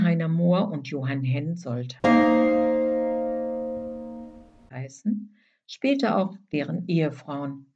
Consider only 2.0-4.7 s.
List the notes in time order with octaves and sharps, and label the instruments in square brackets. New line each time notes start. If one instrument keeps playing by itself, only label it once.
[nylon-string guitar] A#3 D#4 F5 [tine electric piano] C5